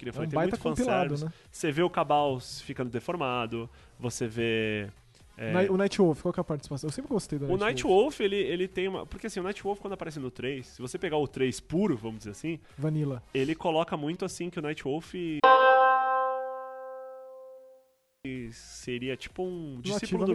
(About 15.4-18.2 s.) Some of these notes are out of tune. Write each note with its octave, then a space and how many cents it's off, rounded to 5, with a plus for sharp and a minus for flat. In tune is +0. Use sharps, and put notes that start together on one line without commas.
C4 +0 C5 -5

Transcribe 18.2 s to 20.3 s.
seria tipo um No discípulo do.